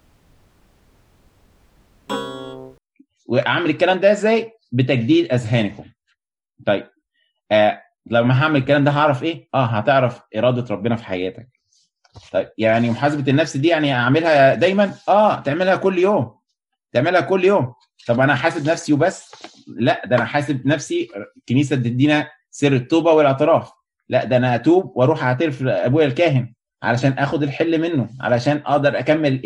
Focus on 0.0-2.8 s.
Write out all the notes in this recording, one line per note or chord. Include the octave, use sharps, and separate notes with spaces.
C3 G#3 C4 C#4 A#4 C5 B5